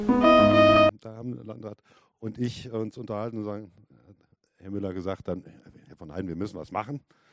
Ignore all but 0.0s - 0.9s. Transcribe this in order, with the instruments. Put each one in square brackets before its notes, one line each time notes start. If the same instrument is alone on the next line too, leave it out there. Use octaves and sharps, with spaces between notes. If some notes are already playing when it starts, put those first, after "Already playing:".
Already playing: [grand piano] G#3
B3
[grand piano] E4 [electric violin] D#5
[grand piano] G#2
[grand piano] E4 [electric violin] D#5
[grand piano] E4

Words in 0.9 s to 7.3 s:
da haben Landrat und ich uns unterhalten und sagen, Herr Müller gesagt dann, Herr von Heiden, wir müssen was machen.